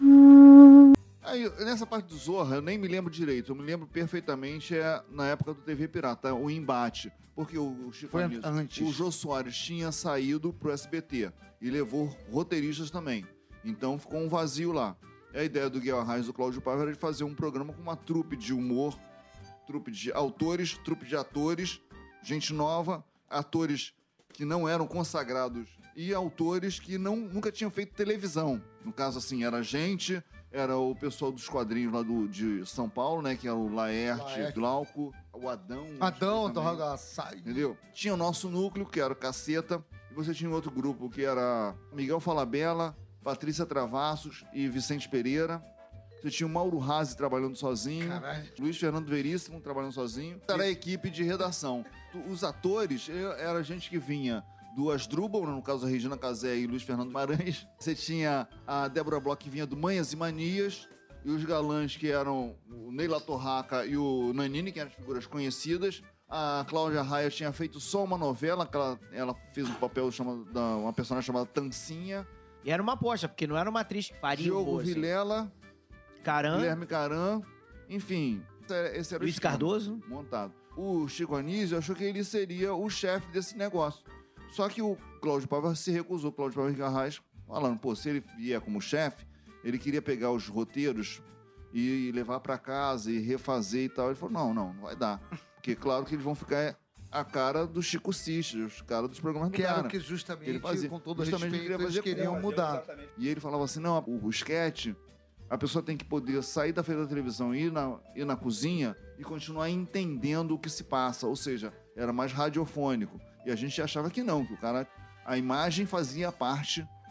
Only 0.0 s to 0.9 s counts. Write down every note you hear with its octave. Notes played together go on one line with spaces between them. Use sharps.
C#4